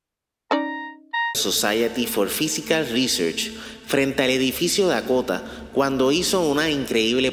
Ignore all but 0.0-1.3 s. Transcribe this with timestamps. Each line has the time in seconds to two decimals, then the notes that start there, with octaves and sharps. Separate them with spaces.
0.51 C#4 D#4 D5 A#5
1.14 A#5